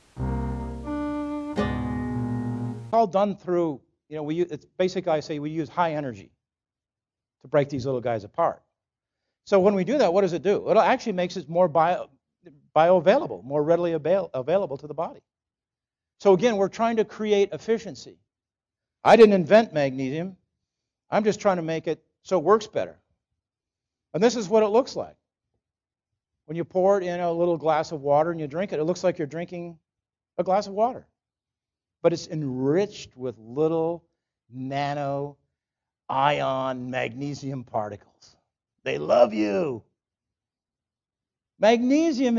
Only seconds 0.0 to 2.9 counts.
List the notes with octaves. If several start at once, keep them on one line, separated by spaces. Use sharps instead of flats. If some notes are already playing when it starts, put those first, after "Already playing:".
C2 A#3
D4
C#2 G#2 B2 G#3 D5
A#2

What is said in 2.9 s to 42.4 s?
all done through you know we it's basically I say we use high energy to break these little guys apart. So when we do that, what does it do? It actually makes it more bio, bioavailable, more readily avail, available to the body. So again, we're trying to create efficiency. I didn't invent magnesium. I'm just trying to make it so it works better. And this is what it looks like. When you pour it in a little glass of water and you drink it, it looks like you're drinking a glass of water but it's enriched with little nano ion magnesium particles. They love you. Magnesium